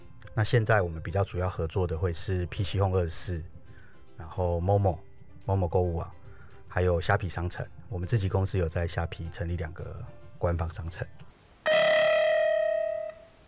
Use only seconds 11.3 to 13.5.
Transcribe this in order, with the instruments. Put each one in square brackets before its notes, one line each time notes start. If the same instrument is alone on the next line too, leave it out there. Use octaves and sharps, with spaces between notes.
[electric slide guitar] D#5 E5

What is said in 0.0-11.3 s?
那现在我们比较主要合作的会是 PC Home 24，然后 Momo Momo 购物网。还有虾皮商城，我们自己公司有在虾皮成立两个官方商城，